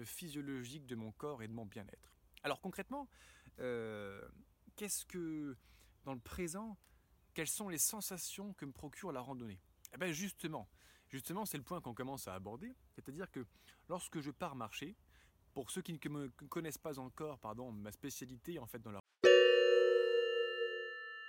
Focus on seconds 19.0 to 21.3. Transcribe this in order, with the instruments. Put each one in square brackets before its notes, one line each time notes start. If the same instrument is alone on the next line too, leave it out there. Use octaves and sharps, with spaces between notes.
[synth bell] F#4 B4 C#5 [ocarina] A#4 [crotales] E6 A6 F7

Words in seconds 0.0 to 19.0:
physiologique de mon corps et de mon bien-être. Alors concrètement, euh, qu'est-ce que, dans le présent, quelles sont les sensations que me procure la randonnée? Eh bien justement, justement c'est le point qu'on commence à aborder, c'est-à-dire que lorsque je pars marcher, pour ceux qui ne me connaissent pas encore, pardon, ma spécialité en fait dans la